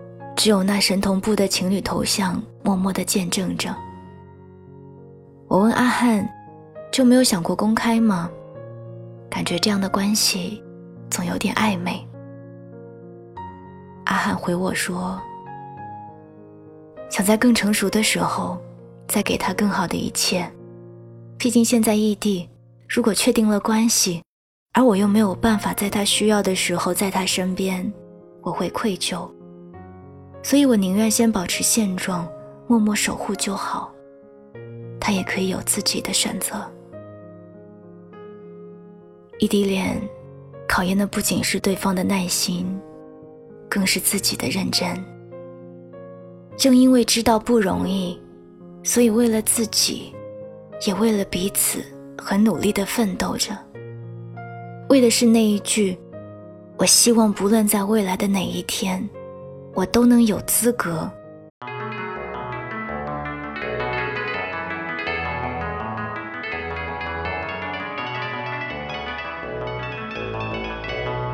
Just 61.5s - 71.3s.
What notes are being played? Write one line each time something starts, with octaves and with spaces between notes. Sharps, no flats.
B2
G#4
A3
G#4
F#3
C#2
B2
E4
A3
D2
D3
D4
A3
F#4
B1 G#4
B2 F#4
A4
C#4 G#4
G#3 B4
B4
F#2 A4
E3
E4
B3
G#4
E2 A4
B2
E2
G#3
A2
G#3
E4
B3
A4
E2 G#4
C#3
G#4
E2
G#4
E3
F#2 A4
C#3
C#5
D4
D5
G#3
B2 C#5
F#5
G#3 E5
D5
B2
E5
D4
E5
D2 F#5
C#3 G#5
F#5
B3 D5
E5
E3
B1
B2
F#5
C#4 A5
G#5
A3
A5
A1 G#5
A2
A5
A1 F#5
G#5
E3
E5
B1 F#5
B2